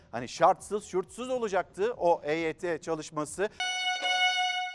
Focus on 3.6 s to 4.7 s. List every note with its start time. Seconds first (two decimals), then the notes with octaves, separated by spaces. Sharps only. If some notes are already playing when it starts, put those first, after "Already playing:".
Already playing: F#5
4.02 F#5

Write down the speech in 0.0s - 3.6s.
Hani şartsız, şurtsuz olacaktı o EYT çalışması.